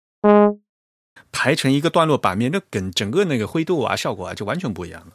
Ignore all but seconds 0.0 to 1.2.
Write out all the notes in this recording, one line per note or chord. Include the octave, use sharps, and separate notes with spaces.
G#3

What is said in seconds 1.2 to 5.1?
排成一个段落版面，这跟整个那个灰度啊效果啊就完全不一样了。